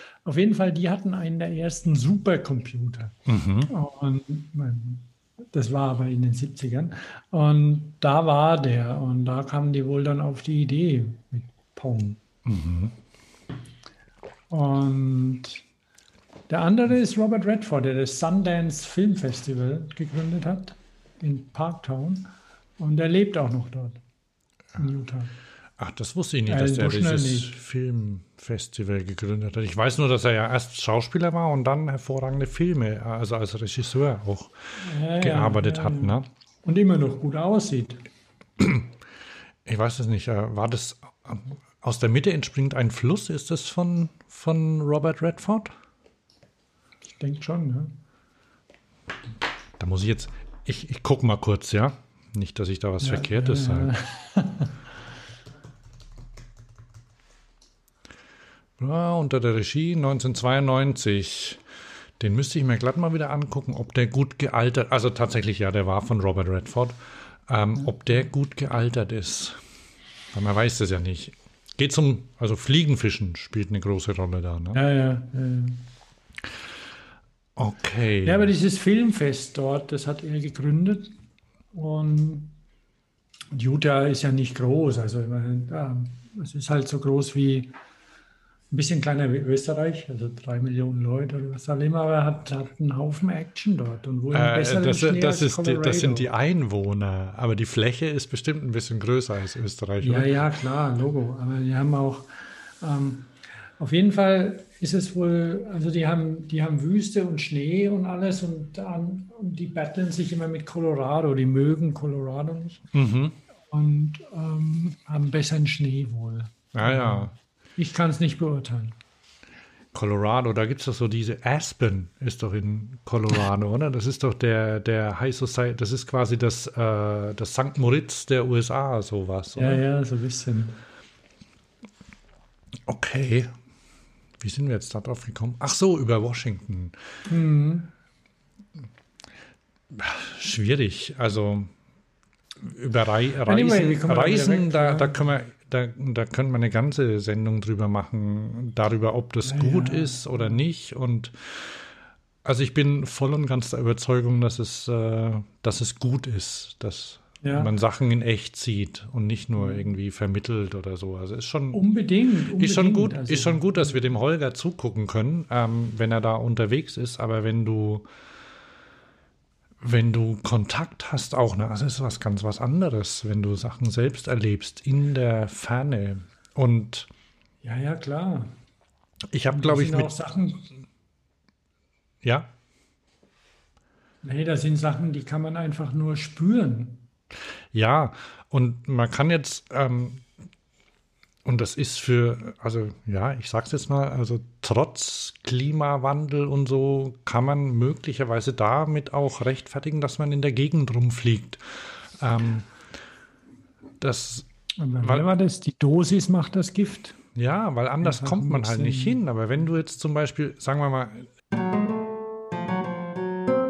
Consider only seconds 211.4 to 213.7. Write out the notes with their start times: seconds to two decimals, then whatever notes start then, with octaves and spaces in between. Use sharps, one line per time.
211.52 G3
211.56 F#3
211.73 G#3
211.89 A3
212.52 F3
212.68 F#3
212.84 F3
213.16 F#3
213.47 C4